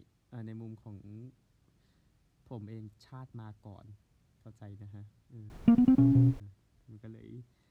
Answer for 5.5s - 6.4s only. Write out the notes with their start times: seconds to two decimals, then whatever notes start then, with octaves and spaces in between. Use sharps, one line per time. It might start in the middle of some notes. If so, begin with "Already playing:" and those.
5.68 A#3
5.78 B3
5.88 C4
5.98 B2 C#4
6.15 B2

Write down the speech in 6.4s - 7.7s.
มันก็เลย